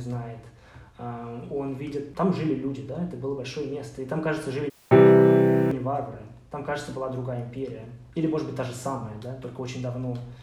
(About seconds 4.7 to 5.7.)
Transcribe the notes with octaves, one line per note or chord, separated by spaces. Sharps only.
C3 E3 G3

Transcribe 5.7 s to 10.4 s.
не варвары, там, кажется, была другая империя. Или, может быть, та же самая, да, только очень давно